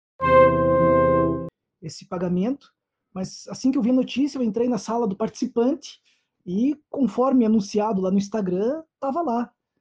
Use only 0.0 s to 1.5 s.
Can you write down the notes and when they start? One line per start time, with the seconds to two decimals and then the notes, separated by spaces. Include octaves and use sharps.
0.21 E2 C3 E3 C5
0.49 C5
0.78 E2 C3 E3